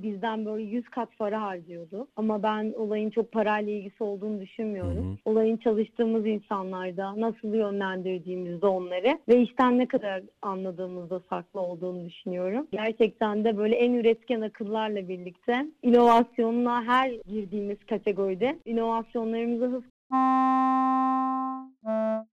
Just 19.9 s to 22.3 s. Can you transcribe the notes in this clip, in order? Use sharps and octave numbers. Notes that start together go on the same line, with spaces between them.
C4
A3